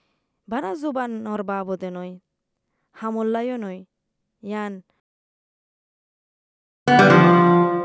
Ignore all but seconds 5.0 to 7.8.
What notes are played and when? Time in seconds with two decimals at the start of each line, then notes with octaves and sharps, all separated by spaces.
6.88 B3
6.99 G3
7.10 F3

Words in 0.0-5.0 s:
বানা জোবান নর বাবতে নয় হামল্লাইও নয় ইয়ান